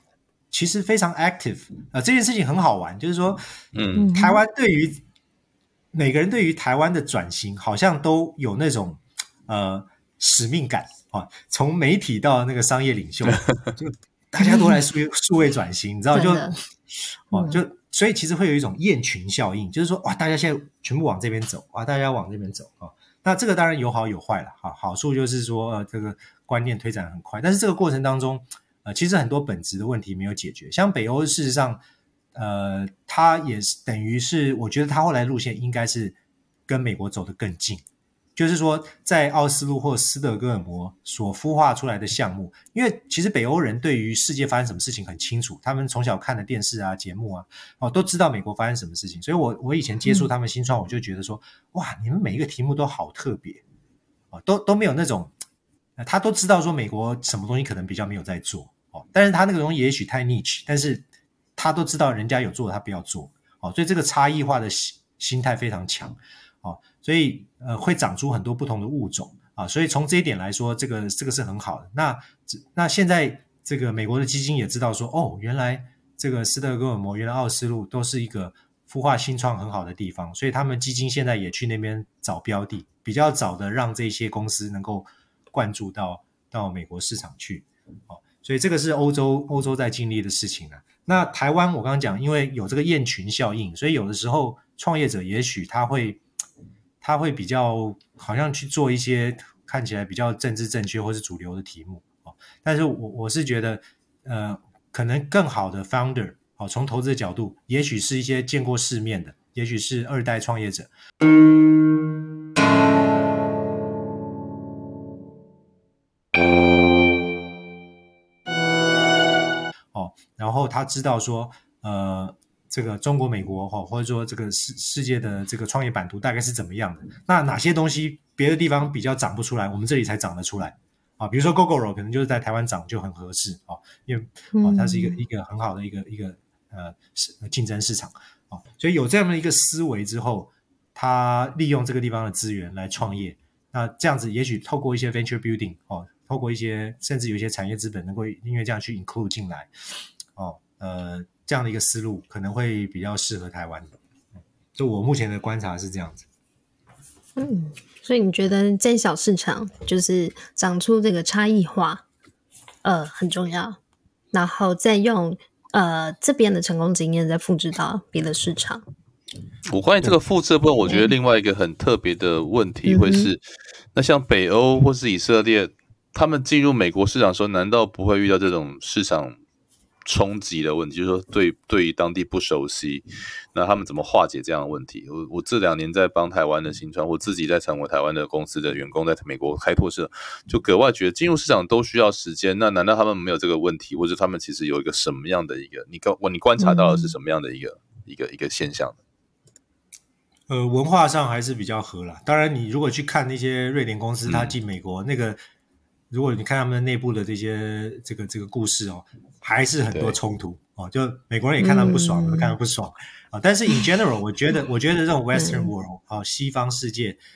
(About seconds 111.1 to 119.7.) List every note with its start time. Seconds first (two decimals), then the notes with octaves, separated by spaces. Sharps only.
111.21 D#3
112.56 F#2 A2 D3 F3 G#3 A3
116.36 F2 G5
118.48 D#2 B2 E3 F#5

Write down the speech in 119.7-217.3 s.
哦，然后他知道说，呃。这个中国、美国哈，或者说这个世世界的这个创业版图大概是怎么样的？那哪些东西别的地方比较长不出来，我们这里才长得出来。啊，比如说 Gogoro 可能就是在台湾长就很合适啊，因为 啊它是一个一个很好的一个一个呃竞争市场啊，所以有这样的一个思维之后，他利用这个地方的资源来创业，那这样子也许透过一些 venture building 哦，透过一些甚至有一些产业资本能够因为这样去 include 进来 哦，呃这样的一个思路可能会比较适合台湾。就我目前的观察是这样子，嗯，所以你觉得在小市场就是长出这个差异化，呃，很重要，然后再用呃这边的成功经验再复制到别的市场。我关于这个复制部分，我觉得另外一个很特别的问题会是，嗯、那像北欧或是以色列，他们进入美国市场的时候，难道不会遇到这种市场？冲击的问题，就是说对对于当地不熟悉，那他们怎么化解这样的问题？我我这两年在帮台湾的新创，我自己在成为台湾的公司的员工，在美国开拓社，就格外觉得进入市场都需要时间。那难道他们没有这个问题，或者他们其实有一个什么样的一个？你观我你观察到的是什么样的一个、嗯、一个一个现象？呃，文化上还是比较合啦。当然，你如果去看那些瑞典公司，他进美国、嗯、那个。如果你看他们内部的这些这个这个故事哦，还是很多冲突哦。就美国人也看他们不爽，嗯、看他们不爽啊。但是 in general，我觉得我觉得这种 Western world 啊、嗯，西方世界